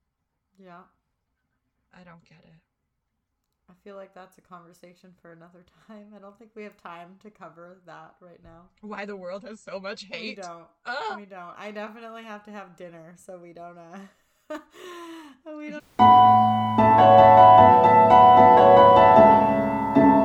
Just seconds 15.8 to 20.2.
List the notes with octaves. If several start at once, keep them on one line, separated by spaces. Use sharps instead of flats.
A2 A3 F#5 B5
A2 A3 E5 A5
C#5 F#5
E5 A5
F#5 B5
A2 F#3 B3 E5 A5
E5 A5
F#5 B5
A2 F#3 B3 E5 A5
C#5 F#5
F#5 B5
E5 A5
C#2 C#3 A3 E5 A5
C#2 C#3 A3 E5 A5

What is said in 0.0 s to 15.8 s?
yeah. I don't get it. I feel like that's a conversation for another time. I don't think we have time to cover that right now. Why the world has so much hate? We don't. Ugh. We don't. I definitely have to have dinner, so we don't. Uh, we don't.